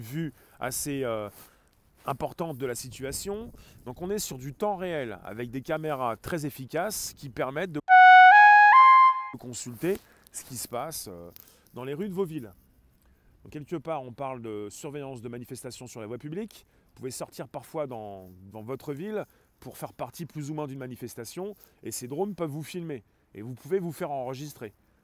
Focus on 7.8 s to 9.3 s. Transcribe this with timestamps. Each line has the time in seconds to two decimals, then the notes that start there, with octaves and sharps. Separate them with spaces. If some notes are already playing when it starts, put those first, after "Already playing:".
7.90 F#5
8.32 G#5
8.73 C6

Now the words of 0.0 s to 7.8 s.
vue assez importante de la situation. Donc on est sur du temps réel avec des caméras très efficaces qui permettent de